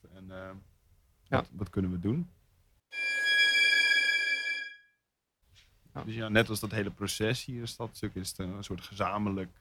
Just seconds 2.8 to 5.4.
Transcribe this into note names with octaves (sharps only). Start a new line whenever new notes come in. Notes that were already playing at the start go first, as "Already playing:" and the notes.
G#6 D7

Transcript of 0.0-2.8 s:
En uh, ja. wat, wat, kunnen we doen?